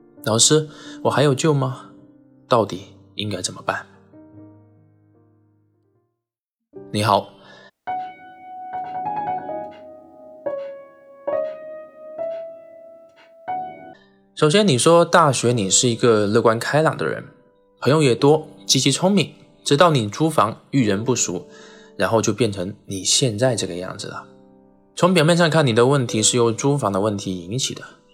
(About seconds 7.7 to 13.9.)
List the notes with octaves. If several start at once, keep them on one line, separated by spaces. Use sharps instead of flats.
F#5
F#5
F#5
F#5
G#5
G#5
F#5
F#5
D#5
C#5
C#5
D#5
E5
F#5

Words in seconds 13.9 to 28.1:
首先你说大学你是一个乐观开朗的人。朋友也多，积极聪明，直到你租房遇人不熟，然后就变成你现在这个样子了。从表面上看，你的问题是由租房的问题引起的，